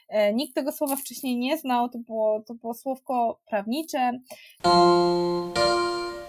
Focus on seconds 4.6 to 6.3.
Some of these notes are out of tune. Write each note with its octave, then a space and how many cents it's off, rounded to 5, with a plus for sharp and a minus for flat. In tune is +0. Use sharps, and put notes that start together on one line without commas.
F3 +0 F4 +0
F4 +0 A#4 +10 D5 +0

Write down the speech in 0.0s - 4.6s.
Nikt tego słowa wcześniej nie znał, to było, to było słówko prawnicze.